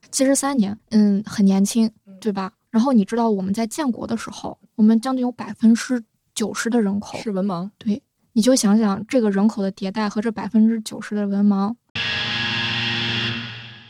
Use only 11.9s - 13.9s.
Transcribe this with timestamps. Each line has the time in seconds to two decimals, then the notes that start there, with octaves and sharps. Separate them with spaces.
11.96 A#2 G#3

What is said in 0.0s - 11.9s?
七十三年，嗯，很年轻，对吧？然后你知道我们在建国的时候，我们将近有百分之九十的人口是文盲，对，你就想想这个人口的迭代和这百分之九十的文盲。